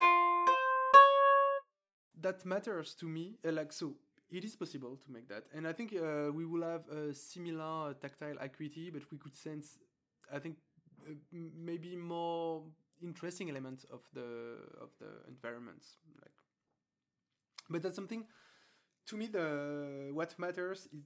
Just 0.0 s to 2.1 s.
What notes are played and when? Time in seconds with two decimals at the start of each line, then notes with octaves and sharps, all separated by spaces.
0.01 F4
0.47 C5
0.94 C#5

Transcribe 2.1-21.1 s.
that matters to me. Like so, it is possible to make that, and I think uh, we will have a similar tactile acuity, but we could sense, I think, maybe more interesting elements of the of the environments like. But that's something to me the what matters is